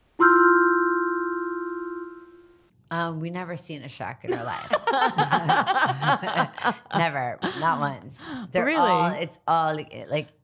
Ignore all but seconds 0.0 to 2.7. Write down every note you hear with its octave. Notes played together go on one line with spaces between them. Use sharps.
E4 F4 C6 E6 F6 G6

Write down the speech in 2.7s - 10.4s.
Um, we never seen a shark in our life. never, not once. They're Really? all. It's all like,